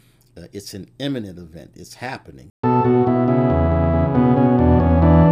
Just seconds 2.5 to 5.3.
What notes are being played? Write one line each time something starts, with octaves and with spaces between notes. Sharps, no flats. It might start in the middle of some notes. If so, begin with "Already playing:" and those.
B2 A4
B2 F#4
B2 E4
C#3 E4
E2
C#3
C#3
B2 B3
B2 C#4
E2 D4
E2 C#4
E3 D4